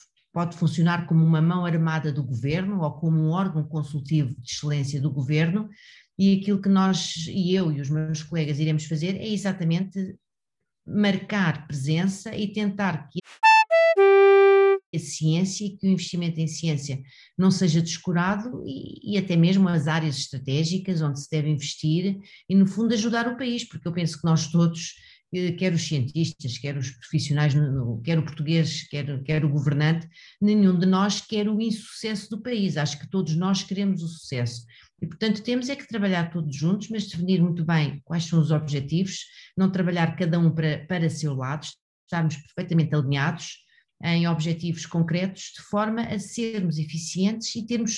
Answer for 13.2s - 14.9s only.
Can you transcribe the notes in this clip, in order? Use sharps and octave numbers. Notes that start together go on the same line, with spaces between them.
A5
E5
G4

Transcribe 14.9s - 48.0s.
a ciência e que o investimento em ciência não seja descurado e, e, até mesmo as áreas estratégicas onde se deve investir e, no fundo, ajudar o país, porque eu penso que nós todos, eh, quer os cientistas, quer os profissionais, quer o português, quer, quer o governante, nenhum de nós quer o insucesso do país. Acho que todos nós queremos o sucesso. E, portanto, temos é que trabalhar todos juntos, mas definir muito bem quais são os objetivos, não trabalhar cada um para, para seu lado, estarmos perfeitamente alinhados em objetivos concretos, de forma a sermos eficientes e termos